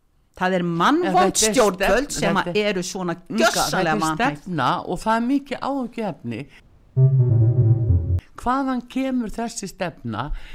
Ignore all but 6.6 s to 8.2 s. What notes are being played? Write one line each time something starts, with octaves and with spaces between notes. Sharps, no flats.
C3
B2
A2
A2
B2
A2
F2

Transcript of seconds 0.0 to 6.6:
það er þetta er stjórnvöld sem þetta er- eru svona Inga, þetta gjössalega er stefna og það er mikið áhugjefni